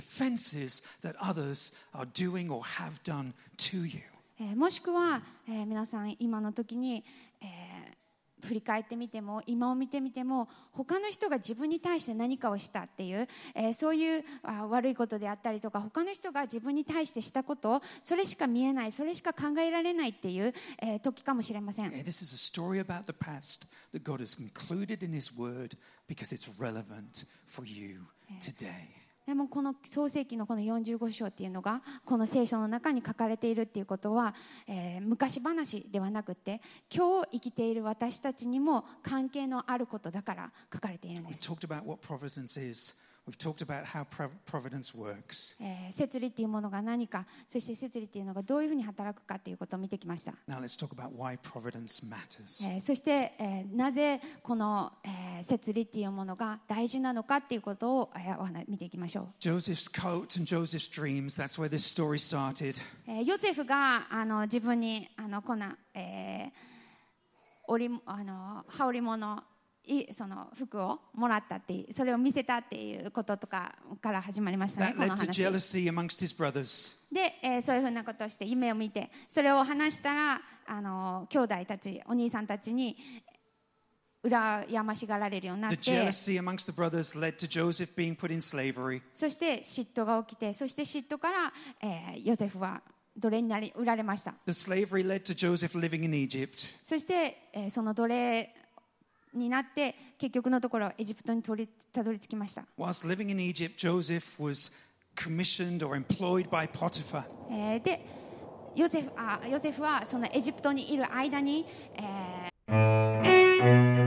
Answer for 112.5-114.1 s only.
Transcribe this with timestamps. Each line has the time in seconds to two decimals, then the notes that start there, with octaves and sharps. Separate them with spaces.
112.69 A2
113.23 F#4
113.62 B2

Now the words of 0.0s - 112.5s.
offenses that others are doing or have done to you. えーもしくは、えー皆さん今の時に、えー 振り返ってみても今を見てみても他の人が自分に対して何かをしたっていう、えーそういうあ悪いことであったりとか他の人が自分に対してしたことそれしか見えないそれしか考えられないっていう、えー時かもしれません This is a story about the past that God has included in His Word because it's relevant for you today. でもこの創世記のこの45章っていうのがこの聖書の中に書かれているっていうことは、えー昔話ではなくて今日生きている私たちにも関係のあることだから書かれているんです。設立というものが何か、そして設立というのがどういうふうに働くかということを見てきました。そして、なぜこの設立というものが大事なのかということをお話見ていきましょう。Coat and dreams, that's where this story started. ヨセフがあの自分にあのこんな、えー、織あの羽織物。その服をもらったってそれを見せたっていうこととかから始まりましたねこの話.で、えーそういうふうなことをして夢を見てそれを話したらあの兄弟たちお兄さんたちに羨ましがられるようになって.そして嫉妬が起きてそして嫉妬から、えーヨセフは奴隷になり売られました.そして、えーその奴隷になって結局のところエジプトにりたどり着きました。で、ヨセフ,はそのエジプトにいる間に、